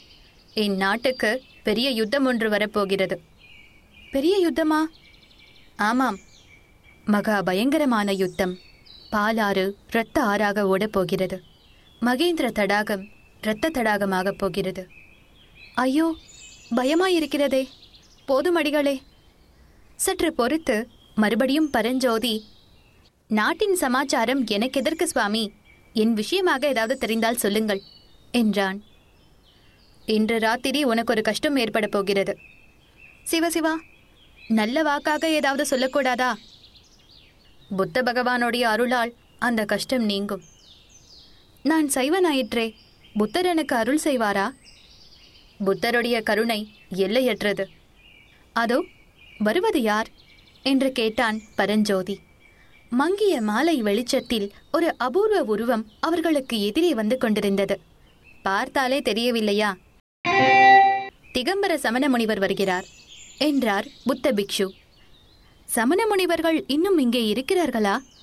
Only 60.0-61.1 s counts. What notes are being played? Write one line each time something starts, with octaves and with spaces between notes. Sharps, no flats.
F4
G4
C4
G4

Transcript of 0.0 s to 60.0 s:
என் நாட்டுக்கு பெரிய யுத்தம் ஒன்று வரப்போகிறது. பெரிய யுத்தமா? ஆமாம். மகா பயங்கரமான யுத்தம். பாலாறு இரத்த ஆறாக ஓடப்போகிறது. மகேந்திர தடாகம் இரத்த தடாகமாகப் போகிறது. ஐயோ பயமாயிருக்கிறதே. போதும் அடிகளே சற்று பொறுத்து மறுபடியும் பரஞ்சோதி நாட்டின் சமாச்சாரம் எனக்கு எதற்கு சுவாமி? என் விஷயமாக ஏதாவது தெரிந்தால் சொல்லுங்கள் என்றான். இன்று ராத்திரி உனக்கு ஒரு கஷ்டம் ஏற்பட போகிறது. சிவசிவா நல்ல வாக்காக ஏதாவது சொல்லக்கூடாதா? புத்த பகவானுடைய அருளால் அந்த கஷ்டம் நீங்கும். நான் சைவனாயிற்றே புத்தர் எனக்கு அருள் செய்வாரா? புத்தருடைய கருணை எல்லையற்றது. அதோ வருவது யார்? என்று கேட்டான் பரஞ்சோதி. மங்கிய மாலை வெளிச்சத்தில் ஒரு அபூர்வ உருவம் அவர்களுக்கு எதிரே வந்து கொண்டிருந்தது. பார்த்தாலே தெரியவில்லையா?